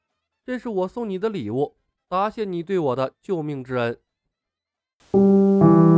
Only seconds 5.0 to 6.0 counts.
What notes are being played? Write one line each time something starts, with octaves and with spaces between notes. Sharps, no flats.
G3
E3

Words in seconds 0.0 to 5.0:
这是我送你的礼物，答谢你对我的救命之恩。